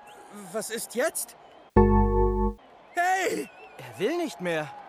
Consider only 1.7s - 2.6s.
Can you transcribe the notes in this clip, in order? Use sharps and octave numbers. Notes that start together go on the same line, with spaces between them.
G1 G#3 F#4 A#4 A5 C#6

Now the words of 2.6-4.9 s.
Hey! Er will nicht mehr.